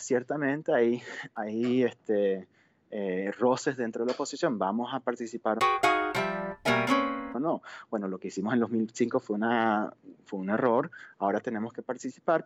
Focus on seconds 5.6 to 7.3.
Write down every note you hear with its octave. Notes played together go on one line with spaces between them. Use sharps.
F#4 G#4 B4 G5
D#4 F#4 G#4 D#5 F5
F3 G3 E5
B2 G3 A#3 A#4 E5 G#5
A#3 C4 C#4 B4